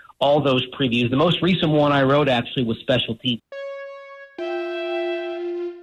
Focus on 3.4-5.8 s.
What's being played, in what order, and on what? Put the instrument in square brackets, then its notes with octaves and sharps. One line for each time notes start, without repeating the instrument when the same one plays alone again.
[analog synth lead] C#5
[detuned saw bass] F4 [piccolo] E5 [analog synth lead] G5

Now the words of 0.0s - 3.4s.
all those previews. The most recent one I wrote actually was special teams.